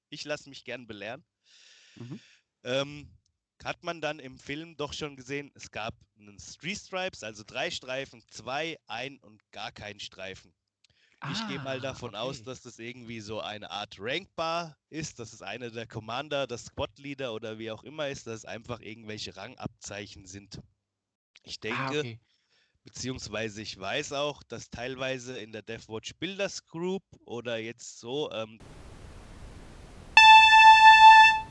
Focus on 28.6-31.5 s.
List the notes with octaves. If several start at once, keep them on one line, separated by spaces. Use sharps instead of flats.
A5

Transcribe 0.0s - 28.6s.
Ich lasse mich gern belehren. Mhm. Ähm, hat man dann im Film doch schon gesehen, es gab einen Three Stripes, also drei Streifen, zwei, ein und gar keinen Streifen. Ah, ich gehe mal davon okay. aus, dass das irgendwie so eine Art Rankbar ist, dass es einer der Commander, das Squad-Leader oder wie auch immer ist, dass es einfach irgendwelche Rangabzeichen sind. Ich ah, denke, ah, okay. beziehungsweise ich weiß auch, dass teilweise in der Deathwatch Builders Group oder jetzt so ähm,